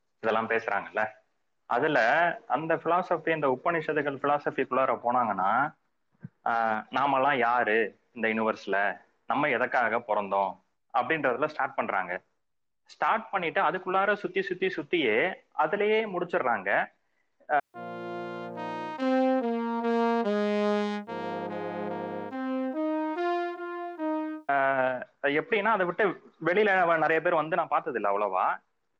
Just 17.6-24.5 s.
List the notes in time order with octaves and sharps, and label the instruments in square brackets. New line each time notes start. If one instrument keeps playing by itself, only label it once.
[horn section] A#2 F3 F4
D#4
C4
A#3
A#3
G#3
G#2 F3 A#3
G#3
A#3
C4
D#4
F4
F4
D#4